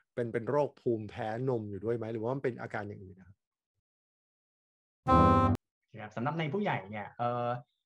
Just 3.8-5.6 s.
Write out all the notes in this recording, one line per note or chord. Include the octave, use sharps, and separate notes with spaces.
E2 G2 C4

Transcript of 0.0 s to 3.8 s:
เป็นเป็นโรคภูมิแพ้นมอยู่ด้วยไหมหรือว่ามันเป็นอาการอย่างอื่นนะครับ